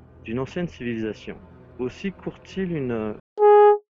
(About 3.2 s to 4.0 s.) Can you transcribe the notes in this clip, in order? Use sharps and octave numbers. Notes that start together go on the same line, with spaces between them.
G#4